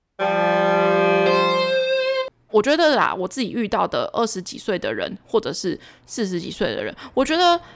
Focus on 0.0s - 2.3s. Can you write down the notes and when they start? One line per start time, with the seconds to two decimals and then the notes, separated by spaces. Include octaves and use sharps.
0.20 F3 G3
1.27 C5